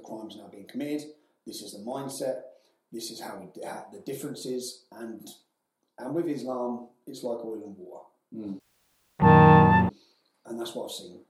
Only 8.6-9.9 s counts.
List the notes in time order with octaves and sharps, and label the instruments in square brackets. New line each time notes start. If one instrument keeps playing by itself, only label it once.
[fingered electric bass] F#2 A#2 F#3 [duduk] D#3 [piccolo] A5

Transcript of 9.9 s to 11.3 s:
and that's what I've seen